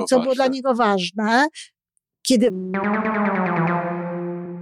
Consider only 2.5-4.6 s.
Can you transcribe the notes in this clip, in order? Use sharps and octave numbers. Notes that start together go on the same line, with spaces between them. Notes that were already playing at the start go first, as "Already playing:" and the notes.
Already playing: F#3
G3
G#3
A3
A3
G#3
G3
F#3
F3
E3
F3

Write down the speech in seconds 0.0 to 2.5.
co ważne. było dla niego ważne, kiedy